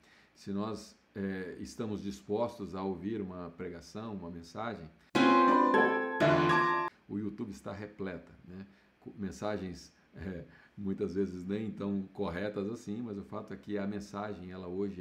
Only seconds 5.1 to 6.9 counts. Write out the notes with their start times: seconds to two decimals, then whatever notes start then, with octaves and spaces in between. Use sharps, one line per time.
5.15 C4 C#4 F4 B4 G5 G#5
5.48 D4 B4 D5
5.74 A4 G5 G#6
6.20 E2 D3 E3 F4 D5 E5
6.49 A5 A#5 D6 G#6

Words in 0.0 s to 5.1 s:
Se nós é, estamos dispostos a ouvir uma pregação, uma mensagem,